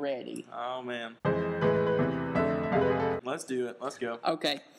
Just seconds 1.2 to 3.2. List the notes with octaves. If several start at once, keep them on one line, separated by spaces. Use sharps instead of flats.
F2 E3 G#3 C5
A2 E3 G#3 B4
B4
B4
E2 C3 E3
F2 D3 A3 E5
E5
F2 C3 G#3 F5
B4
G#4
A4